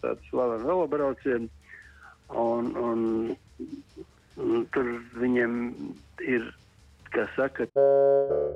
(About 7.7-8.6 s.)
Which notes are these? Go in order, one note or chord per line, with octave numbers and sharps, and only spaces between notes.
C#3
D2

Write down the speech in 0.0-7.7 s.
tādu slavenu velobraucienu. Un, un Un tur viņiem ir, kā saka,